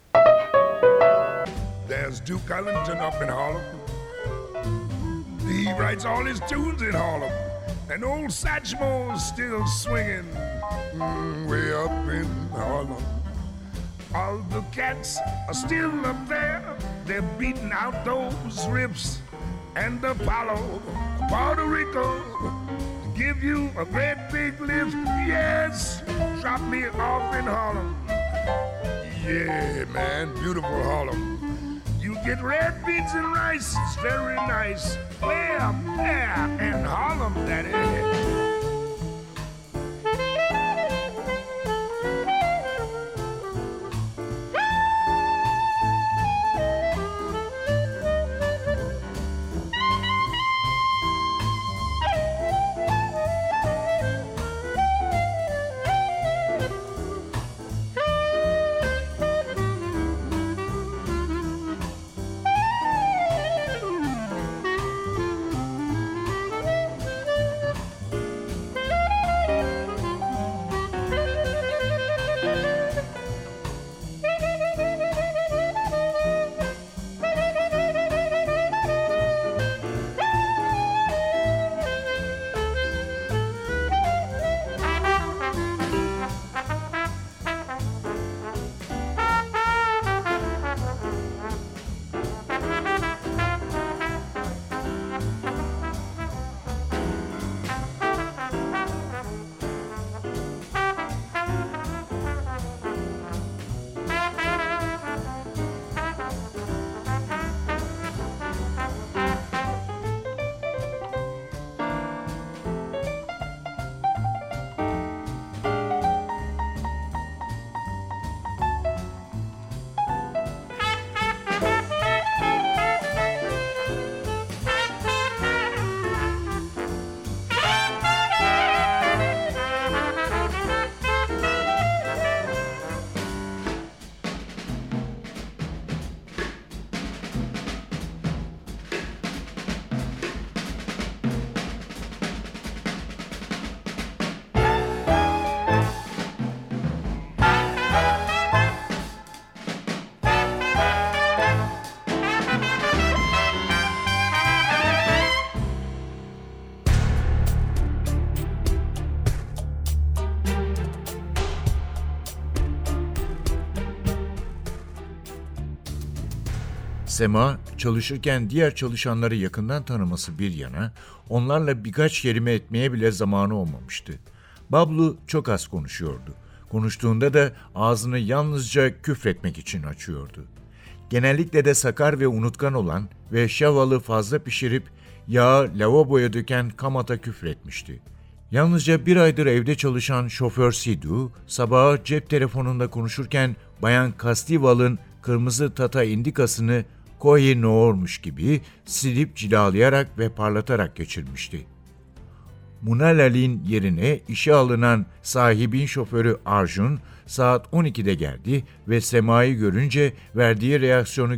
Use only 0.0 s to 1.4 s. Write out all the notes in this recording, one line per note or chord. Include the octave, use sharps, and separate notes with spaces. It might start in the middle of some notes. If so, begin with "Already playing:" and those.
E5
D#5
C#5
B4
E5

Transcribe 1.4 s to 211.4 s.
There's Duke Ellington up in Harlem. He writes all his tunes in Harlem. And old Satchmo's still swinging mm, way up in Harlem. All the cats are still up there. They're beating out those riffs and Apollo, Puerto Rico, give you a great big lift. Yes, drop me off in Harlem. Yeah, man, beautiful Harlem. You get red beans and rice, it's very nice. Up there in Harlem, that is. Sema çalışırken diğer çalışanları yakından tanıması bir yana onlarla birkaç kelime etmeye bile zamanı olmamıştı. Bablu çok az konuşuyordu. Konuştuğunda da ağzını yalnızca küfretmek için açıyordu. Genellikle de sakar ve unutkan olan ve şavalı fazla pişirip yağı lavaboya döken Kamat'a küfretmişti. Yalnızca bir aydır evde çalışan şoför Sidu, sabaha cep telefonunda konuşurken Bayan Kastival'ın kırmızı Tata indikasını Kohi Noor'muş gibi silip cilalayarak ve parlatarak geçirmişti. Munalal'in yerine işe alınan sahibin şoförü Arjun saat 12'de geldi ve Sema'yı görünce verdiği reaksiyonu